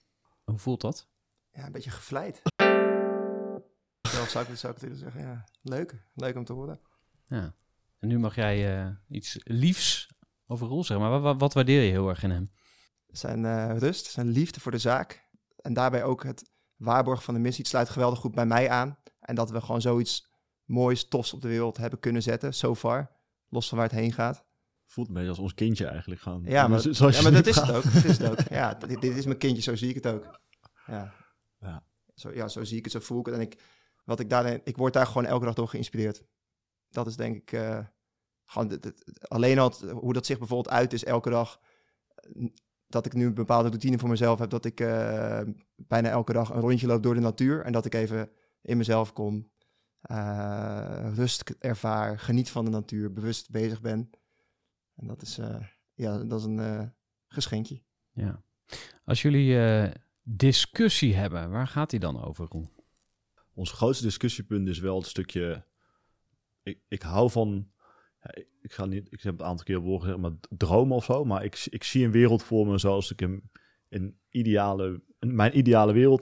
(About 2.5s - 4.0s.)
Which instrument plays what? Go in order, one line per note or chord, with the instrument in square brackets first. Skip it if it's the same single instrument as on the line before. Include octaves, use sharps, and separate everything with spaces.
[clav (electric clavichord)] G3 A3 C4 G4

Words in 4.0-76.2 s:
Zelf zou ik, zou ik willen zeggen. Ja, leuk. Leuk om te horen. Ja. En nu mag jij uh, iets liefs over Roel zeggen. Maar wat, wat, waardeer je heel erg in hem? Zijn uh, rust, zijn liefde voor de zaak. En daarbij ook het waarborgen van de missie. Het sluit geweldig goed bij mij aan. En dat we gewoon zoiets moois, tofs op de wereld hebben kunnen zetten, so far. Los van waar het heen gaat. Voelt een beetje als ons kindje eigenlijk gaan. Ja, maar, zoals ja, maar dat is het ook. Dat is het ook. Ja, dit, dit is mijn kindje, zo zie ik het ook. Ja. Zo, ja, zo zie ik het, zo voel ik het. En ik, wat ik, daarin, ik word daar gewoon elke dag door geïnspireerd. Dat is denk ik uh, gewoon alleen al hoe dat zich bijvoorbeeld uit is elke dag. Dat ik nu een bepaalde routine voor mezelf heb. Dat ik uh, bijna elke dag een rondje loop door de natuur. En dat ik even in mezelf kom. Uh, rust ervaar. Geniet van de natuur. Bewust bezig ben. En dat is, ja, dat is een geschenkje. Ja. Als jullie discussie hebben. Waar gaat die dan over? Ons grootste discussiepunt is wel het stukje... Ik, ik hou van... Ik, ga niet, ik heb het een aantal keer woorden gezegd, maar dromen of zo. Maar ik, ik zie een wereld voor me zoals ik hem in ideale, mijn ideale wereld.